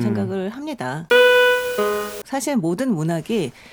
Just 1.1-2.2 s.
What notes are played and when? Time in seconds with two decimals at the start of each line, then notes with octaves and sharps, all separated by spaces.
1.11 B4
1.78 G#3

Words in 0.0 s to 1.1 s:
생각을 합니다.